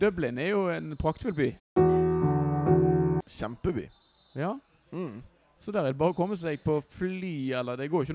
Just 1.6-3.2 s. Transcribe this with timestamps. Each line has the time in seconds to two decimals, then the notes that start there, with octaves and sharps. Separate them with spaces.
1.76 E2 F#4
2.22 D3
2.66 E2 F#4